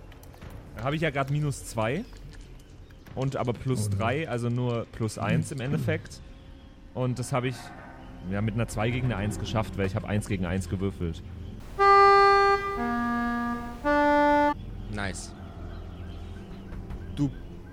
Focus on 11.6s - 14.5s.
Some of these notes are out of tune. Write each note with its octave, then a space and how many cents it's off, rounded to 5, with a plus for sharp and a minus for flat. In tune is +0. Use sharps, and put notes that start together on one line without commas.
G4 +25
A#3 +35
D4 -10